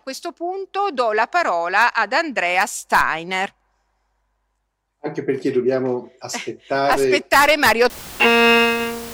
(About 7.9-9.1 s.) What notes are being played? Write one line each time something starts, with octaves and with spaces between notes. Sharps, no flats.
A#3